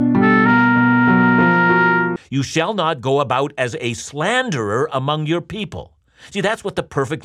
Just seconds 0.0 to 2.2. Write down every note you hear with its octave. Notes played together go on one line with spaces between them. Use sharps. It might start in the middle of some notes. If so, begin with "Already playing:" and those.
Already playing: B2 D4
G3
A4
B2 A#4
B2
F#3
F3
F#4